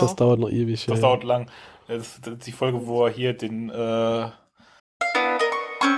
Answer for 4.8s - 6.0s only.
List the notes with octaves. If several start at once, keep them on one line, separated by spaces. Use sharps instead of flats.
F5
B3 D4 E4
A#4 D#5
C#6
C4 C#4 C#6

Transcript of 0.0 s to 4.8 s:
Das dauert noch ewig. Das ja. dauert lang. Das ist, das ist die Folge, wo er hier den, äh,